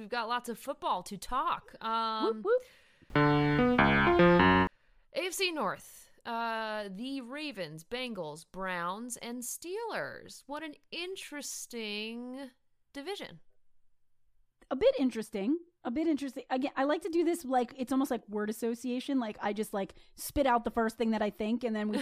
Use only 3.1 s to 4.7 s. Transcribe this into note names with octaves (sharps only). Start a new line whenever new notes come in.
D3
B3
C#2
F4
F3
F#2